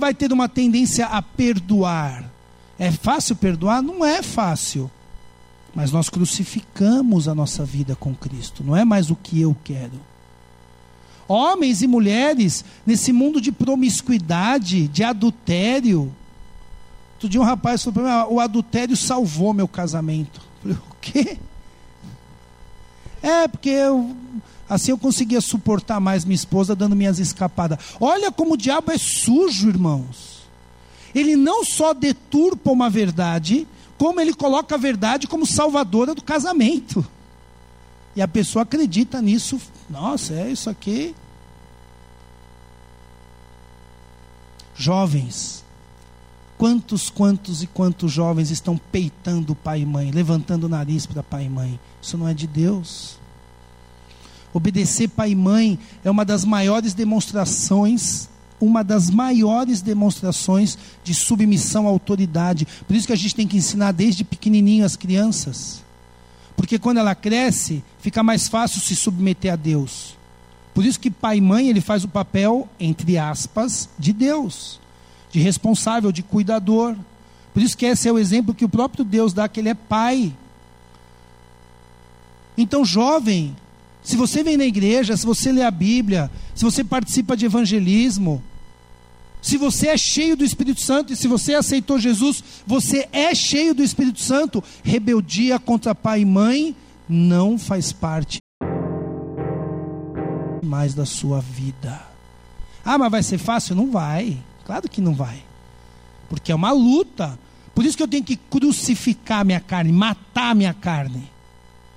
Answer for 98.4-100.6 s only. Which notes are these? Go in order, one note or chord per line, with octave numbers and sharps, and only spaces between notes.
F2 C3 D#3
F2 C3 D#3
F2 C3 D#3